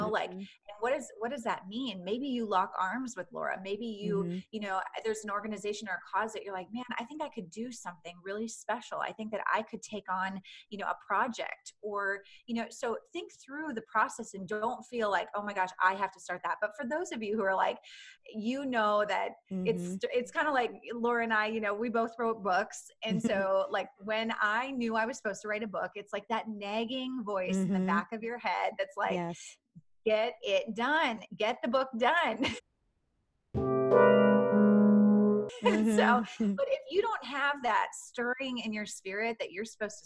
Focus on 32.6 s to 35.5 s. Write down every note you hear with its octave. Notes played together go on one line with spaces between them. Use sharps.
C3 A3 G4
G#3 A#4 B4 D5
G#3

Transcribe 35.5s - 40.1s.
Mm-hmm. so, but if you don't have that stirring in your spirit that you're supposed to